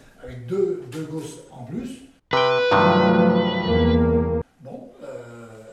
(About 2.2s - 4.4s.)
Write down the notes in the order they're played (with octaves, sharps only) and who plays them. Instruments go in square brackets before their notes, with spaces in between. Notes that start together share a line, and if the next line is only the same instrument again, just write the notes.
[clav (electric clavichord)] C3 G5 [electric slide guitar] B4
[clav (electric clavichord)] G2 C3 D#3 [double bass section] F3 F#3 A3
[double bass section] E2 A#3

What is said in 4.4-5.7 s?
bon, euh,